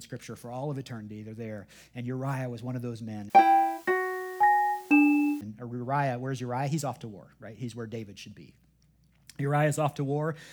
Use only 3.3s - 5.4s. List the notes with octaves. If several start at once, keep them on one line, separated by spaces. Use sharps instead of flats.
E4 G5
F#4 A#6
G#5 A#6
D4 G#5 E7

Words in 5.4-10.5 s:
And Uriah, where's Uriah? He's off to war, right? He's where David should be. Uriah is off to war.